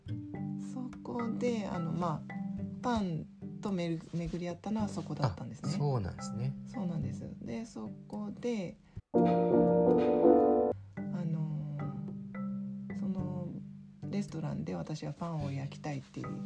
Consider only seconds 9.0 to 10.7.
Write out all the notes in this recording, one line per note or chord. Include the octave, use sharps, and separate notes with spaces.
F3 A#3 D4
F3 A#3 D4
B3 D4 F4 A4
B3 D4 F4 A4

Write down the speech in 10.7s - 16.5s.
あのーそのレストランで私はパンを焼きたいって